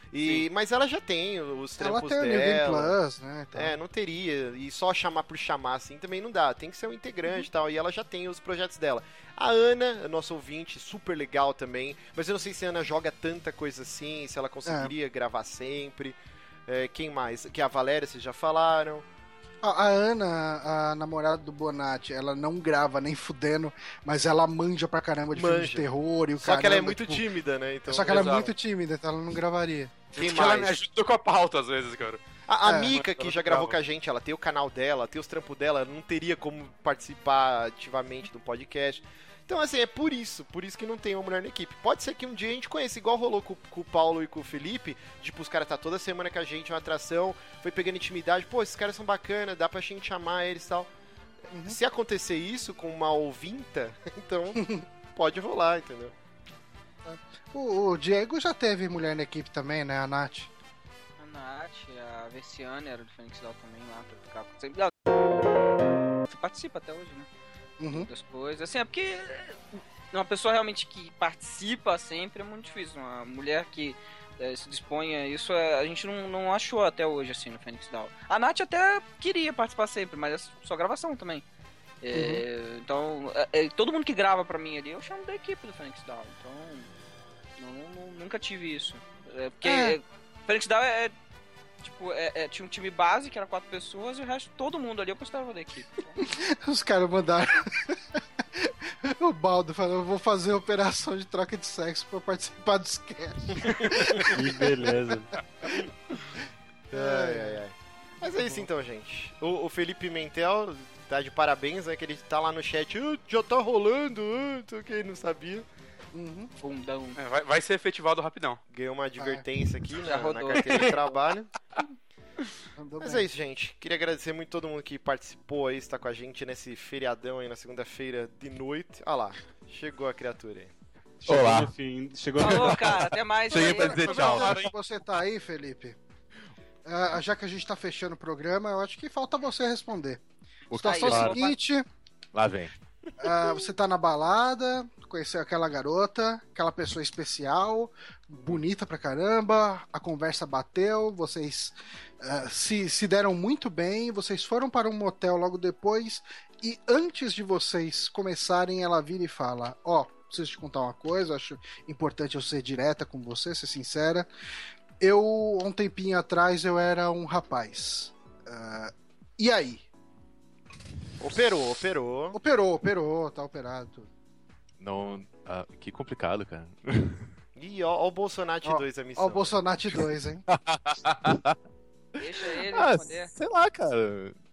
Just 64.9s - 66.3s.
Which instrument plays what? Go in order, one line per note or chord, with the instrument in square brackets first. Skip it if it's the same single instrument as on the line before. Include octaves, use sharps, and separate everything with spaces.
[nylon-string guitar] F3 [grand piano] F#4 A#4
[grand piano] C5
A#4
[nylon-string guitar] F3 [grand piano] G#4 C5
[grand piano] A#4 C#5
[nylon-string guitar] C3 [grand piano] C5 D#5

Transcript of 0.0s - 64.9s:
E, mas ela já tem os Ela trampos tem o New Game dela. Plus, né? então. É, não teria. E só chamar por chamar assim também não dá. Tem que ser um integrante e tal. E ela já tem os projetos dela. A Ana, nossa ouvinte, super legal também. Mas eu não sei se a Ana joga tanta coisa assim, se ela conseguiria gravar sempre. É, quem mais? Que a Valéria, vocês já falaram. A, a Ana, a namorada do Bonatti, ela não grava nem fudendo, mas ela manja pra caramba de filme de Manja. terror e o Só que ela é caramba, muito tipo, tímida, né? Então, Só que ela exato. é muito tímida, então ela não gravaria. Quem Porque ela me mais? ajuda com a pauta às vezes, cara. A, a É, Mika, que já gravou com a gente, ela tem o canal dela, tem os trampos dela, não teria como participar ativamente do podcast. Então, assim, é por isso, por isso que não tem uma mulher na equipe. Pode ser que um dia a gente conheça, igual rolou com, com o Paulo e com o Felipe, tipo, os caras tá toda semana com a gente, uma atração, foi pegando intimidade, pô, esses caras são bacanas, dá pra gente chamar eles e tal. se acontecer isso com uma ouvinta, então pode rolar, entendeu? O, o Diego já teve mulher na equipe também, né? A Nath. A Nath, a Versiane era do Phoenix Down também lá pra ficar.